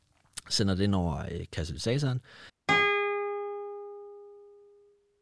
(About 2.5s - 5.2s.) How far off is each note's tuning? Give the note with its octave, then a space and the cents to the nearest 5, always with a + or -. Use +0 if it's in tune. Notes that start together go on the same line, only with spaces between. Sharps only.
G#4 -30